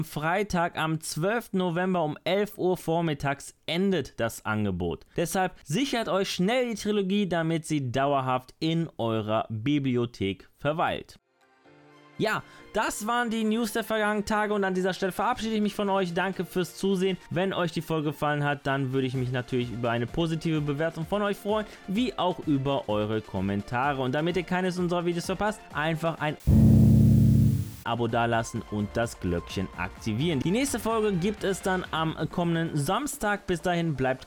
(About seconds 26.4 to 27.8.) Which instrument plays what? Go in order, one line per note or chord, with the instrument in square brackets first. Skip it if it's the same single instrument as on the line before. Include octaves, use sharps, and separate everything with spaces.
[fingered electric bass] C#2 F#2 A2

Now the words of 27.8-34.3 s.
Abo dalassen und das Glöckchen aktivieren. Die nächste Folge gibt es dann am kommenden Samstag. Bis dahin bleibt